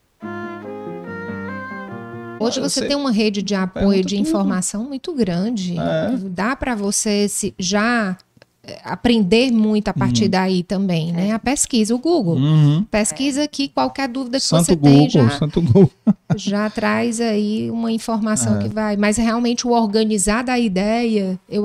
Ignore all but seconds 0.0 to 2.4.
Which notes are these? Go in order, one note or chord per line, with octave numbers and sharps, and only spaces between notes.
G#2 F4
G#2
C4 G#4
F3
G2 A#4
G2
C4 C5
G3
A#2 F4
A#2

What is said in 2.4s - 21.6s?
Hoje você, você, tem uma rede de apoio de informação muito grande. É. Dá para você se já aprender muito a partir uhum. daí também, né? É. A pesquisa, o Google. Uhum. Pesquisa que qualquer dúvida que Santo você Google, tem já, Santo Google. já traz aí uma informação é. que vai. Mas realmente o organizar da ideia, eu